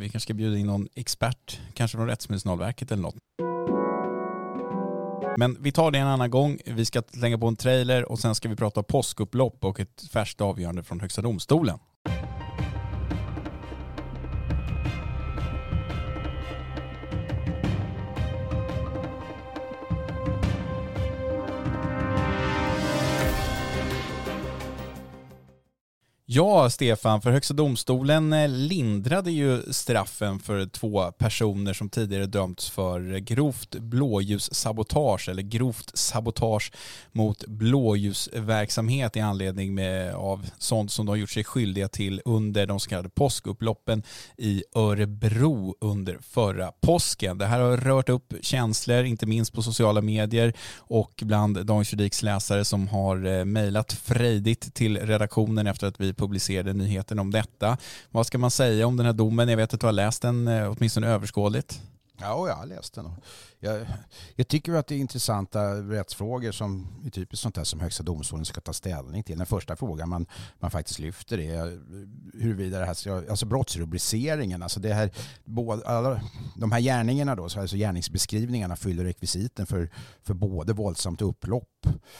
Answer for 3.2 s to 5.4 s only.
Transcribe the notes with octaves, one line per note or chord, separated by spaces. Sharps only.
F3 F4 B4
G3 A3 B3 C#4 E4 F#4
F#4
C4 B4
F3 G3
G#4 C#5 F#5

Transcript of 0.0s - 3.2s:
Vi kanske ska bjuda in någon expert, kanske från Rättsmedicinalverket eller något.